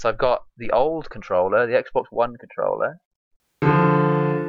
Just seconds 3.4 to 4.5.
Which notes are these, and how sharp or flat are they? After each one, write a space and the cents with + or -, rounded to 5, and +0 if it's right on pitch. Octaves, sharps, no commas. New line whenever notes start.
D3 +0 F3 +0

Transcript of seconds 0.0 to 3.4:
I've got the old controller, the Xbox One controller,